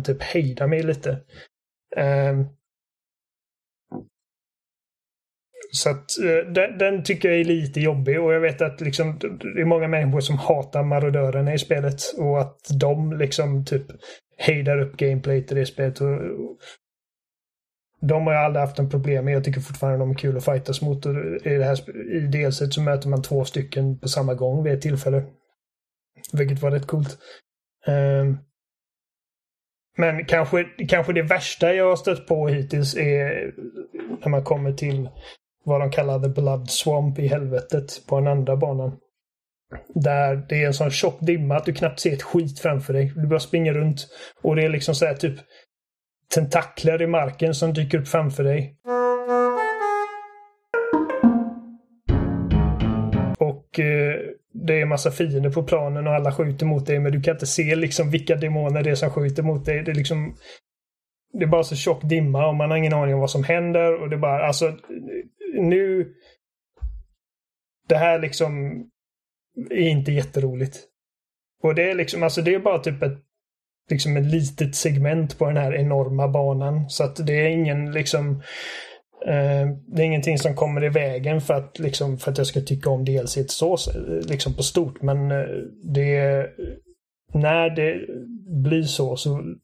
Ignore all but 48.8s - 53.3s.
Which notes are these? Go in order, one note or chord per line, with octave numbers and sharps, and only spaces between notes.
B3
B3
A4
G#4
A#4
D#4
C5
A#3
G#1 F2 A#2 C#3
C2 G#2 D#3
G#1 A2
G#2 C3 F#3